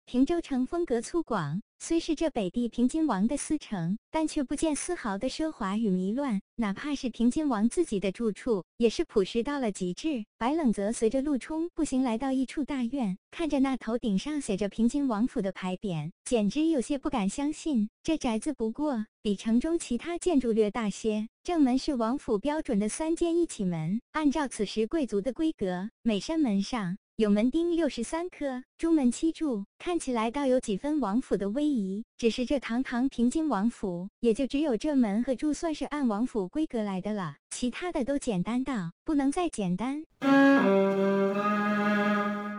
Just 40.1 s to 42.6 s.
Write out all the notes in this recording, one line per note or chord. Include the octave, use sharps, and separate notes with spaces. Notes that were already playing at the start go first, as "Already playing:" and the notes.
C#4
G3
G3
G#3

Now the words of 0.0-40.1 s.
平州城风格粗犷，虽是这北地平津王的私城，但却不见丝毫的奢华与迷乱。哪怕是平津王自己的住处，也是朴实到了极致。白冷则随着陆冲步行来到一处大院，看着那头顶上写着平津王府的牌匾，简直有些不敢相信。这宅子不过比城中其他建筑略大些，正门是王府标准的三间一起门，按照此时贵族的规格，每扇门上。有门钉六十三颗，朱门七柱，看起来倒有几分王府的威仪。只是这堂堂平津王府，也就只有这门和柱算是按王府规格来的了，其他的都简单到不能再简单。